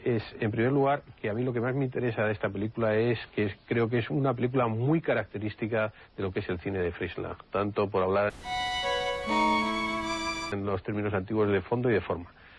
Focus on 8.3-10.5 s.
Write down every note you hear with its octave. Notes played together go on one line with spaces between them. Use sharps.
F#5 B5
B4 C#5
A3 D#4 C#6
E4
D6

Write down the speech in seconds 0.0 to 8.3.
es, en primer lugar, que a mí lo que más me interesa de esta película es que creo que es una película muy característica de lo que es el cine de Friesland, tanto por hablar